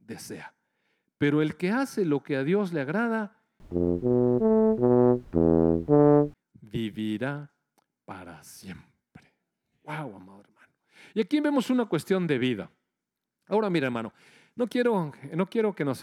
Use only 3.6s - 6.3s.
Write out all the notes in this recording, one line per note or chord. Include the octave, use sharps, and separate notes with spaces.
F2
B2
A3
B2
E2
D3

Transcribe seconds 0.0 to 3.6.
desea. Pero el que hace lo que a Dios le agrada,